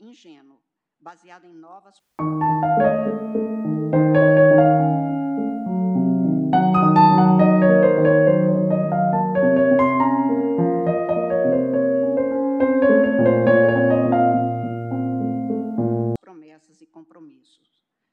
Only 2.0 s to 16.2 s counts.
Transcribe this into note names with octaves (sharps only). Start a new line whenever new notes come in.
D#3 C#6
A5
D#3
F5
A3 C#5
D#5
A3
A3
D#3
D#3 C5
C#5
D#3
C#5
D#3
F5
C#4
C#4
A3
F#3
C3
D#3
F#3 F#5
D#6
D#3
A5
F#3
F#5
D#3 D#5
C#5
A#3
C5
D#3
C#5
F#3 C5
C#5
D#3
D#5
F#3
F5
A#3 A5
C#5
C3
C#5
C3
C6
C#4 A#5
A#3
F3
F3 D#5
D#5
A#3
C#5
C3
C5
A#3 C#5
C#4
C5
C#4
C4 C5
C#5
A3
C#5
A#2
C5
A#2 C#5
C#5
C4
D#5
A#2
F5
A#2
A#2
C4
A3
A3
A#2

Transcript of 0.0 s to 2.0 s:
ingênuo, baseado em novas